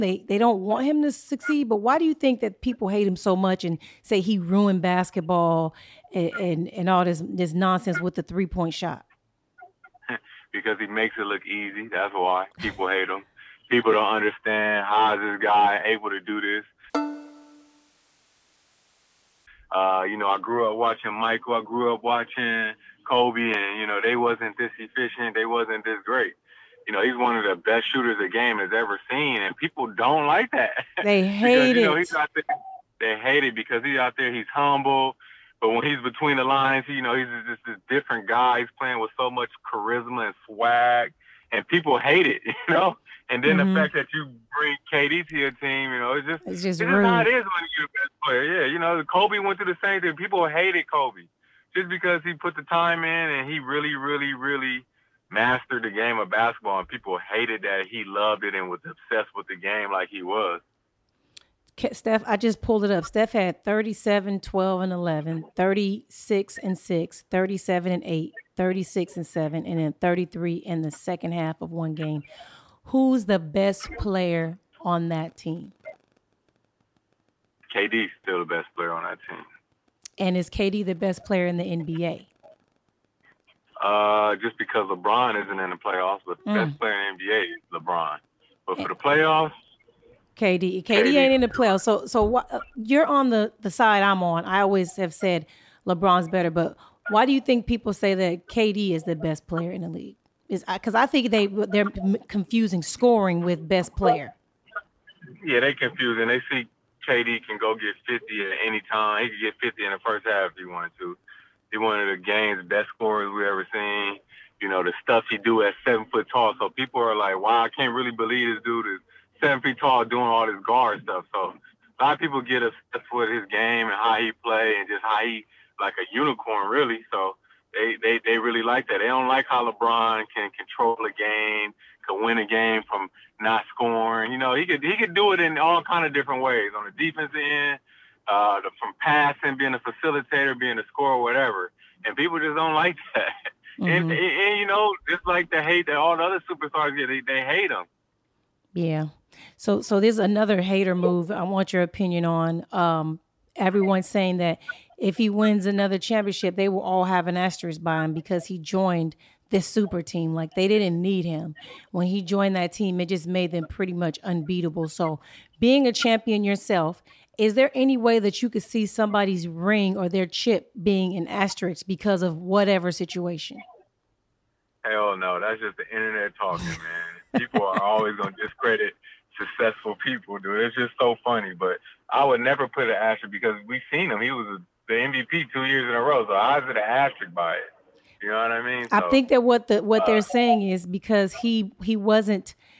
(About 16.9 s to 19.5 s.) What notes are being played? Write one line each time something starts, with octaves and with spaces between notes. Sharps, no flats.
D4 E5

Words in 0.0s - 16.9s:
They they don't want him to succeed. But why do you think that people hate him so much and say he ruined basketball and and, and all this this nonsense with the three point shot? because he makes it look easy. That's why people hate him. People don't understand how is this guy able to do this.